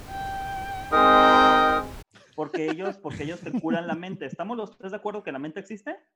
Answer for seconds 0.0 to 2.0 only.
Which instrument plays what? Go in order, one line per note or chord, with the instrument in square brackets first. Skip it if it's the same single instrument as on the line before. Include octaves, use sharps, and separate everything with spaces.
[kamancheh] G5
[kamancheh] G#3 C4 [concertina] D#4 A#4 [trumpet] G5 [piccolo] D#6